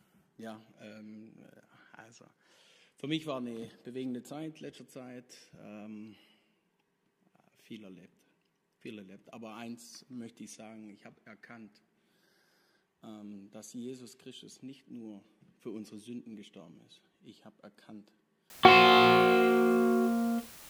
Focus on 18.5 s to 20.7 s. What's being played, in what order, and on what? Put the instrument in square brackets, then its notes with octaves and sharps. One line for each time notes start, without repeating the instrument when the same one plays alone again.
[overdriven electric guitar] A#3 C5 [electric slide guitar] F#4 F#5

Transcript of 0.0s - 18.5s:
ja, ähm, also für mich war eine bewegende Zeit, letzter Zeit, ähm, viel erlebt, viel erlebt. Aber eins möchte ich sagen, ich habe erkannt, ähm, dass Jesus Christus nicht nur für unsere Sünden gestorben ist. Ich habe erkannt,